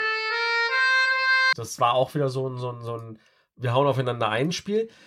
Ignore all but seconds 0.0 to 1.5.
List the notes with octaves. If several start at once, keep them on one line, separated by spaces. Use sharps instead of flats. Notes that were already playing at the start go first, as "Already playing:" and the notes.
Already playing: A4
A#4
C5
C5